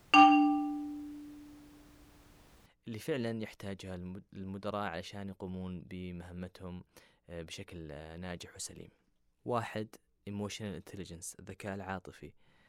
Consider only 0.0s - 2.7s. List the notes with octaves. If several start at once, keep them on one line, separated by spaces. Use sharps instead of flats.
D4 G5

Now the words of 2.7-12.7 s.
اللي فعلا يحتاجها المدراء عشان يقومون بمهمتهم آه، بشكل آه، ناجح وسليم؟ واحد emotional intelligence الذكاء العاطفي.